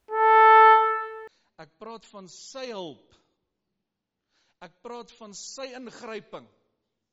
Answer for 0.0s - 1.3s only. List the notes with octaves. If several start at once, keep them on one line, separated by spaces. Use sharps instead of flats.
A4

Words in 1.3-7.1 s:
Ek praat van sy hulp. Ek praat van sy ingryping.